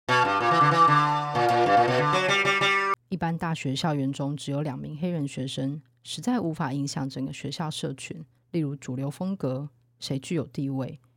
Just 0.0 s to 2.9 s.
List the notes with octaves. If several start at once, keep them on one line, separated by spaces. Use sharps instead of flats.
B2
G2
A#2
E3
D3
E3
D3
A#2
A#2
G2
A#2
B2
D3
F#3
G3
G3
G3